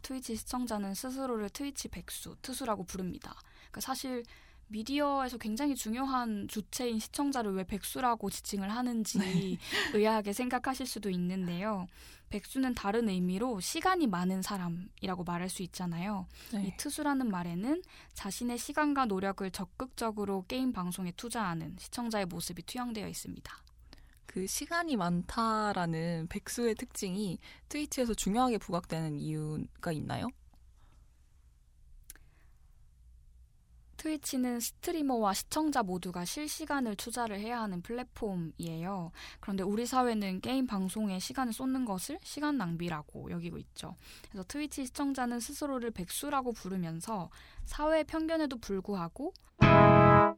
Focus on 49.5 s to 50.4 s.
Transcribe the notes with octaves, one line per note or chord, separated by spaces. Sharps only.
F1 G2 C3 G#3 E4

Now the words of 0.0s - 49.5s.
트위치 시청자는 스스로를 트위치 백수, 트수라고 부릅니다. 그러니까 사실 미디어에서 굉장히 중요한 주체인 시청자를 왜 백수라고 지칭을 하는지 네. 의아하게 생각하실 수도 있는데요. 백수는 다른 의미로 시간이 많은 사람이라고 말할 수 있잖아요. 네. 이 트수라는 말에는 자신의 시간과 노력을 적극적으로 게임 방송에 투자하는 시청자의 모습이 투영되어 있습니다. 그 시간이 많다라는 백수의 특징이 트위치에서 중요하게 부각되는 이유가 있나요? 트위치는 스트리머와 시청자 모두가 실시간을 투자를 해야 하는 플랫폼이에요. 그런데 우리 사회는 게임 방송에 시간을 쏟는 것을 시간 낭비라고 여기고 있죠. 그래서 트위치 시청자는 스스로를 백수라고 부르면서 사회 편견에도 불구하고